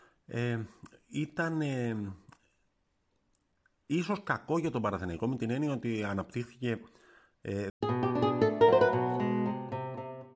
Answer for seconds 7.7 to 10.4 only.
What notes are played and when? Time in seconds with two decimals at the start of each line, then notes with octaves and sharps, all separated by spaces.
7.82 G#4
7.89 B2
8.03 G4
8.15 D4
8.22 G#4
8.41 A3 A4
8.61 A#4
8.68 F#3 C5
8.81 B4
8.93 B2
9.20 G#3
9.46 C3
9.72 C3
9.97 C3